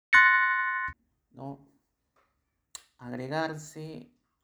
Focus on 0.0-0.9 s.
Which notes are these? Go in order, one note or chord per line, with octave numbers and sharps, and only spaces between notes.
C6 F#6 A6 A#6 C#7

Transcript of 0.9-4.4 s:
¿no? Agregarse